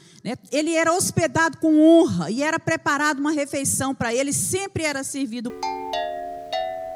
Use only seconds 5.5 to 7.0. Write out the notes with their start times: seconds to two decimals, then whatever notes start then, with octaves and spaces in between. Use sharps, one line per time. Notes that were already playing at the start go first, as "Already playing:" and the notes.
Already playing: C#4 F#4 A4
5.63 G5 A5
5.93 D#5 F5
6.53 E5 F#5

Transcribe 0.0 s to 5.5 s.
né? Ele era hospedado com honra e era preparado uma refeição para ele, sempre era servido